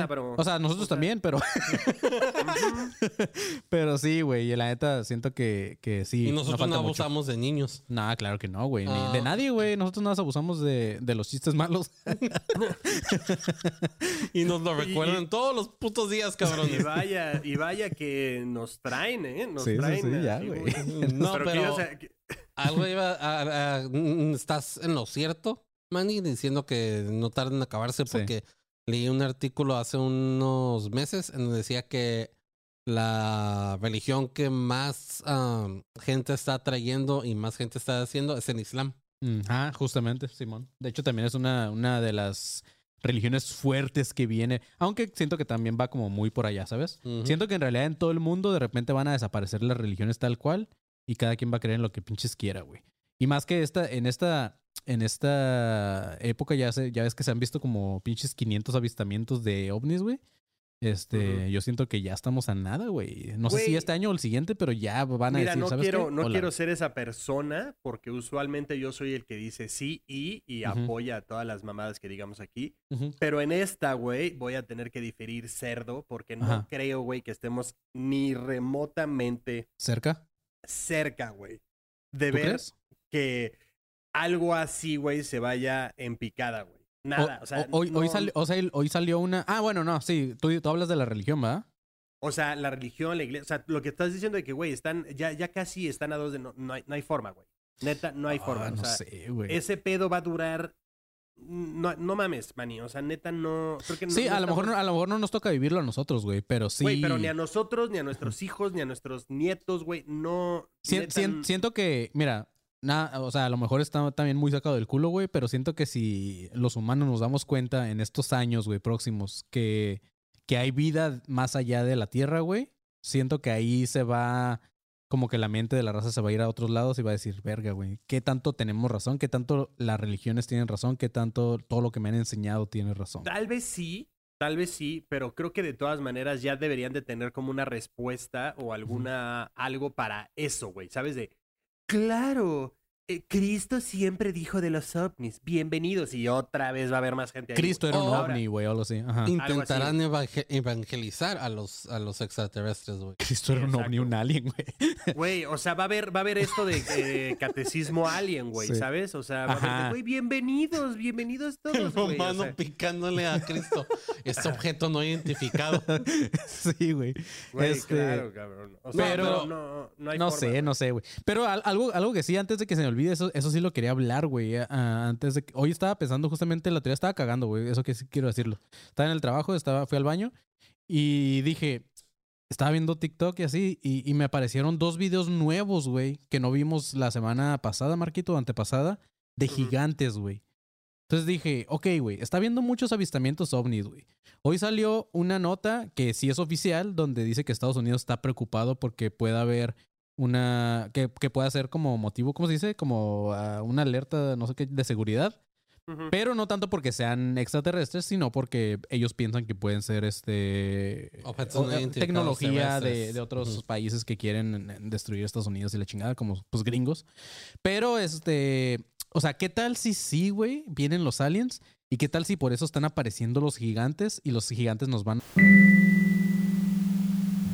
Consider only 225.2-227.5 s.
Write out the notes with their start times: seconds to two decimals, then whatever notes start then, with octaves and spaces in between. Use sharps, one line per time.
225.36 F3 G3 B6